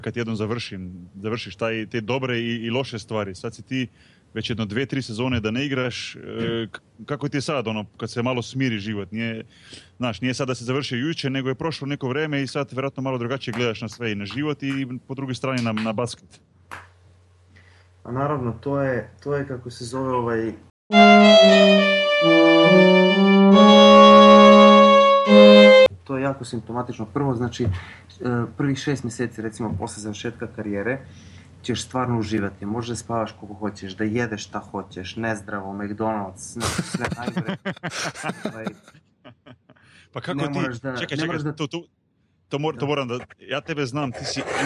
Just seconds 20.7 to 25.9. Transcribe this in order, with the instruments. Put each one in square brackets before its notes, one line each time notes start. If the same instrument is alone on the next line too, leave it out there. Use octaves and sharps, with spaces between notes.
[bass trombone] G#3 [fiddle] F5
[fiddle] E5
[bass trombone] G3
[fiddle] D#5
D5
[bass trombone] E3
F#3
G3
[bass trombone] G#3 [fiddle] C#5
[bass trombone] G#3 [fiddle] C5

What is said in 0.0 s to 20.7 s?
kad jednom završim, završiš taj, te dobre i, i loše stvari. Sad si ti već jedno dve, tri sezone da ne igraš, e, kako ti je sad ono, kad se malo smiri život, nije, znaš, nije sad da se završio jučer, nego je prošlo neko vrijeme i sad vjerojatno malo drugačije gledaš na sve i na život i po drugoj strani na, na basket. A naravno, to je, to je kako se zove, ovaj,